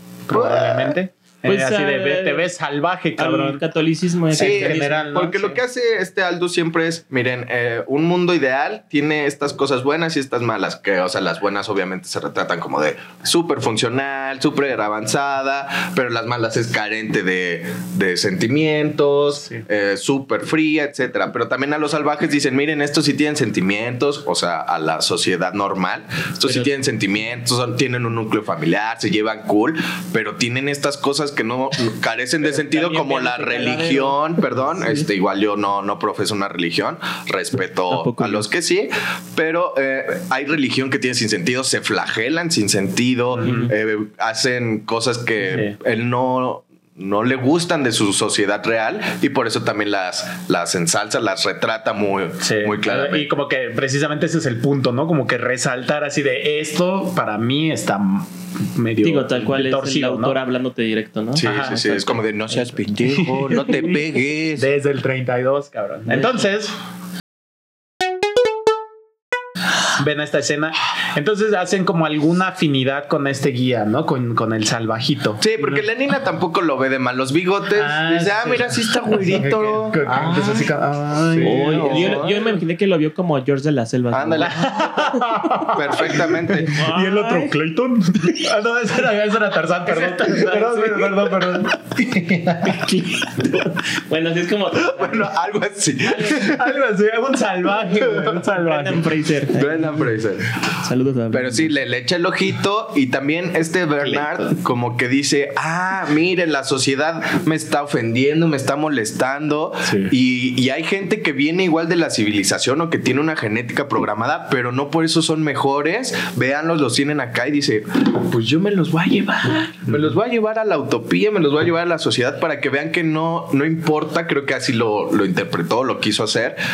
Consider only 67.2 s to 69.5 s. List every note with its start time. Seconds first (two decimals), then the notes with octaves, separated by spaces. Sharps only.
68.01 F#4
68.23 G#4
68.37 B4
68.45 A4
68.67 A4
69.32 B4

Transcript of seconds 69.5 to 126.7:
ven a esta escena. Entonces hacen como alguna afinidad con este guía, ¿no? Con, con el salvajito. Sí, porque la nina tampoco lo ve de mal. Los bigotes. Ah, dice, ah, sí. mira, sí está güerito. Ah, Sí. Yo, yo me imaginé que lo vio como George de la Selva. ¿no? Ándale. Perfectamente. Y el otro, Ay. Clayton. ah, no, ese era, ese era Tarzán, perdón. Perdón, perdón, perdón, perdón. bueno, así es como. Bueno, algo así. Algo así, un salvaje, un salvaje. Fraser. Brendan Fraser. Saludos a Pero sí, le, le echa el ojito y también este Bernard como que dice, ah, mire, la sociedad me está ofendiendo, me está molestando. Sí. Y, y hay gente que viene igual de la civilización o que tiene una genética programada, pero no por eso son mejores. Véanlos, los tienen acá y dice, pues yo me los voy a llevar. Me los voy a llevar a la utopía, me los voy a llevar a la sociedad para que vean que no, no importa, creo que así lo, lo interpretó, lo quiso hacer,